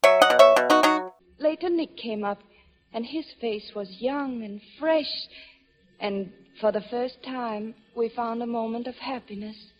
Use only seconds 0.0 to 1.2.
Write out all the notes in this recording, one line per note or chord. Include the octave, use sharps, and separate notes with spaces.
F#3 C#5 E5
D#5 F#5
B2
C#5 E5
B2
D#4 F#4
F#3 D#4 F#4